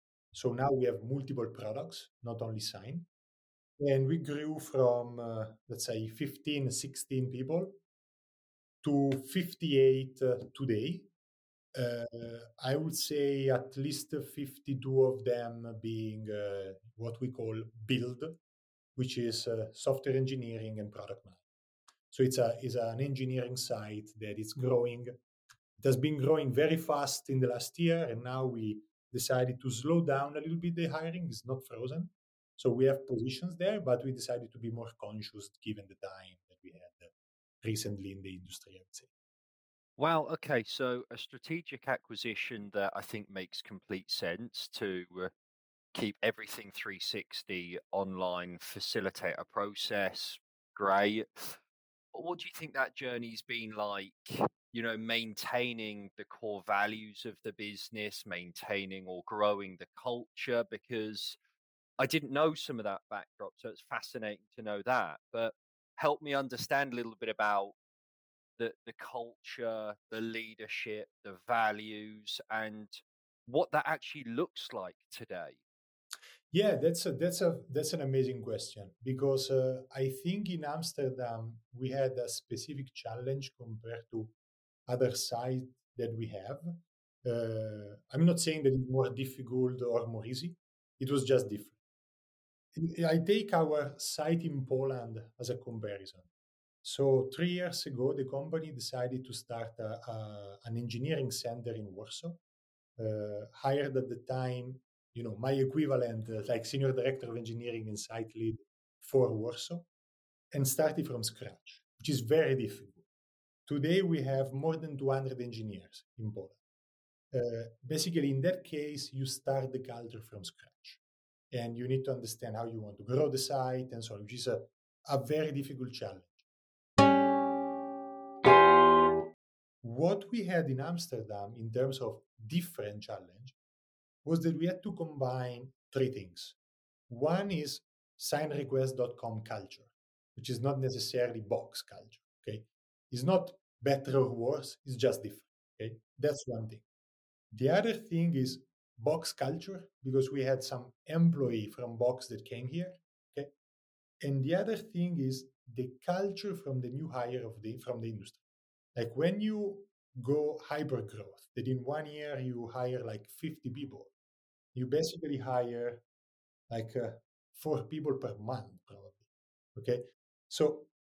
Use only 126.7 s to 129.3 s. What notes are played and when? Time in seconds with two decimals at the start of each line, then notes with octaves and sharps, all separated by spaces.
126.98 C#4 G4
128.45 E2 B3 F4 G4 C5 G#5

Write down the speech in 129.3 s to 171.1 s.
What we had in Amsterdam in terms of different challenge was that we had to combine three things. One is signrequest.com culture, which is not necessarily box culture. Okay. It's not better or worse, it's just different. Okay. That's one thing. The other thing is box culture, because we had some employee from box that came here. Okay. And the other thing is the culture from the new hire of the from the industry. Like when you go hyper growth, that in one year you hire like 50 people, you basically hire like uh, four people per month, probably. Okay. So,